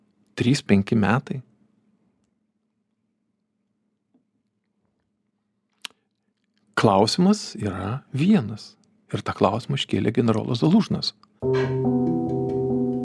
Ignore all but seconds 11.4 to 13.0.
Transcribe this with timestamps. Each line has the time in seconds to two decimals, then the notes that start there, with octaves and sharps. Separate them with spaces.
11.42 C3
11.64 C3
11.85 B3
12.06 E3
12.27 C3
12.49 C3
12.70 B3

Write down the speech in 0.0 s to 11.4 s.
Trys penki metai? Klausimas yra vienas ir tą klausimą iškėlė generolas Zalužnas,